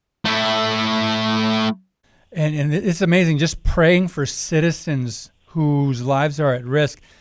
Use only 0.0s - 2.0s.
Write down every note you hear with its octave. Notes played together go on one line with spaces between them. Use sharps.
A3 E4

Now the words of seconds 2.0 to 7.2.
And, and it's amazing just praying for citizens whose lives are at risk.